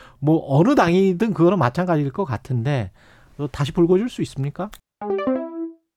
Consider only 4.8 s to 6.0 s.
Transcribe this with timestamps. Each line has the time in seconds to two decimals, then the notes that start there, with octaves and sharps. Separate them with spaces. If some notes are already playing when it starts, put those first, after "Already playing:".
5.01 G#3
5.10 G4
5.18 D5
5.27 C4
5.35 E4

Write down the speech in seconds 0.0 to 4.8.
뭐 어느 당이든 그거는 마찬가지일 것 같은데 다시 불거질 수 있습니까?